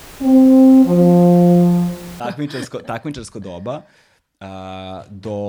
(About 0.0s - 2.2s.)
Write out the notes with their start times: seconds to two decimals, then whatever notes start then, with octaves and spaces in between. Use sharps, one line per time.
0.21 C4
0.84 F3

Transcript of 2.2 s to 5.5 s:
takmičarsko, takmičarsko doba a, do